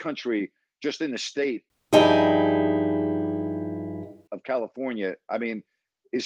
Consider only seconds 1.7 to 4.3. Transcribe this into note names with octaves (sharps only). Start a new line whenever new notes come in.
G2 F3 D#4 E4 G4 G#4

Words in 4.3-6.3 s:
of California, I mean, is